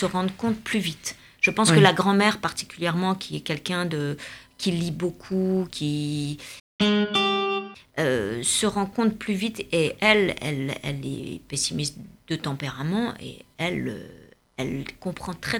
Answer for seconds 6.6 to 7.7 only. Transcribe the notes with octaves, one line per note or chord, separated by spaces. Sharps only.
G#3
G4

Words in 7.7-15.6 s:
euh, se rend compte plus vite et elle, elle, elle est pessimiste de tempérament et elle, euh, elle comprend très